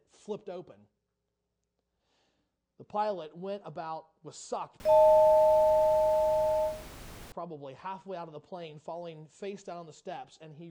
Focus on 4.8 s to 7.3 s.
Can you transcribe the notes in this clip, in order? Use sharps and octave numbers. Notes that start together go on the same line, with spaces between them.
D#5 A5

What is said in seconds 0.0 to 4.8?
flipped open. The pilot went about, was sucked